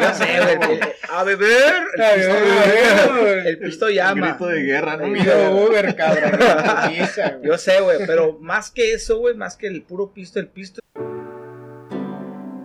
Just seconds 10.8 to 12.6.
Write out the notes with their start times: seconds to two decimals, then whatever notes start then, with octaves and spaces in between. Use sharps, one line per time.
10.96 B2 A3 D4 A4
11.91 D3 F#3 G3 B3 C4 E4 A4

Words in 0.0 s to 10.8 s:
el- A beber, el pisto, el pisto llama. Grito de guerra, ¿no? Pido Uber, cabrón. Yo sé, güey, pero más que eso, güey, más que el puro pisto, el pisto